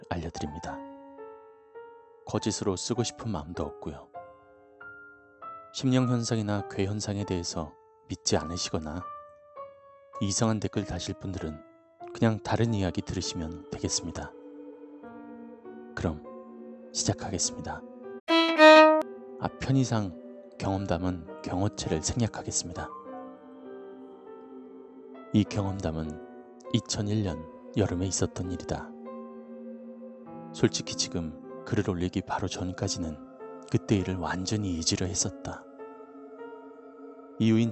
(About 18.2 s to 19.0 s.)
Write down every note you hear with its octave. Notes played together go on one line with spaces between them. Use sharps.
E4
D#4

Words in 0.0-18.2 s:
알려드립니다. 거짓으로 쓰고 싶은 마음도 없고요. 심령현상이나 괴현상에 대해서 믿지 않으시거나 이상한 댓글 다실 분들은 그냥 다른 이야기 들으시면 되겠습니다. 그럼 시작하겠습니다.